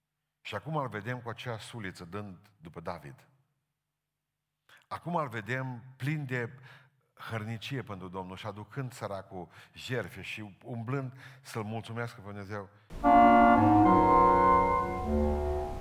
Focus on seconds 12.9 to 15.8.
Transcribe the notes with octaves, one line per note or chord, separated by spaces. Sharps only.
A#3 C#4 D4 F4 F5
G#2
F#2 F#3 F4 B4 F#5 C6
D2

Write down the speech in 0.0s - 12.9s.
Și acum îl vedem cu acea suliță dând după David. Acum îl vedem plin de hărnicie pentru Domnul și aducând săracul jerfe și umblând să-L mulțumească pe Dumnezeu.